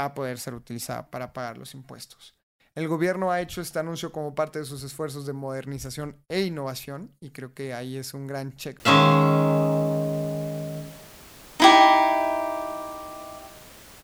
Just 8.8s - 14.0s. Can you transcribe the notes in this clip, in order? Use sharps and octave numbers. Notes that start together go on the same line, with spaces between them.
D#3 G#3 C#4 E5 F5
D#4 E4 G4